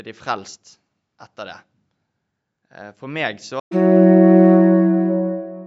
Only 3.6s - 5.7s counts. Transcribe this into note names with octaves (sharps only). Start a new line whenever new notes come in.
F#3 E4